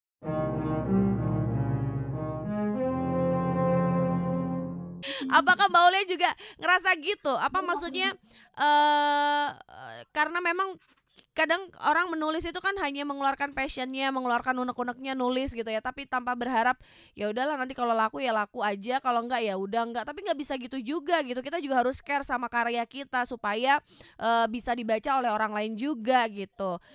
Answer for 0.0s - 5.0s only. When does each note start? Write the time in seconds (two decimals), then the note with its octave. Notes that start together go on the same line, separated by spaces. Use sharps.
0.25 C2 A#2 D#3
0.56 D#3
0.87 G3
1.19 D#3
1.51 C#3
2.14 D#3
2.46 G#3
2.77 F1 F2 C#3 C4